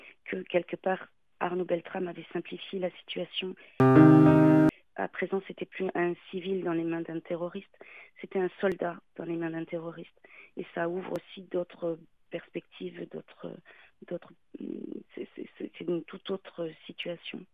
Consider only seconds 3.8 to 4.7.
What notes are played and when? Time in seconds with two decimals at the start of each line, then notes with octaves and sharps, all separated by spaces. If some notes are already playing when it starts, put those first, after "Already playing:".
Already playing: C3
3.95 D#3
4.26 D#4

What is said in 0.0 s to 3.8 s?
que quelque part Arnaud Beltrame avait simplifié la situation.